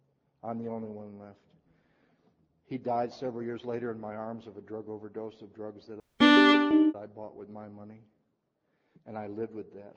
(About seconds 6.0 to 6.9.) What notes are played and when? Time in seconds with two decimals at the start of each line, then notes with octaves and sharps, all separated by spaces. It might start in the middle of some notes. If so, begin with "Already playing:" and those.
6.20 B3 D4
6.37 G4
6.54 G4
6.71 D#4